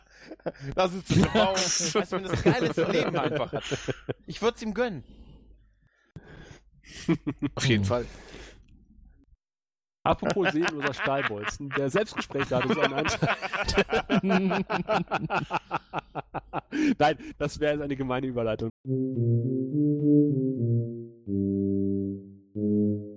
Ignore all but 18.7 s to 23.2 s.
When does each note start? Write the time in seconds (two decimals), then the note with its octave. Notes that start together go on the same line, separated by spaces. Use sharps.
18.87 C3
19.16 A#2
19.44 C3
19.72 D3
20.00 D3
20.29 C3
20.57 A#2
21.28 G2
22.56 G#2